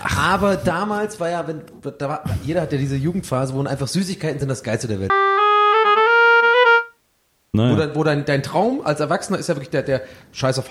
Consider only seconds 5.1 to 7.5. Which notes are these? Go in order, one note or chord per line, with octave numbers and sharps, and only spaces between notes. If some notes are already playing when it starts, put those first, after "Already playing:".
Already playing: G4
G#4
A4
G#4
A4
A#4
A#4
B4
A#4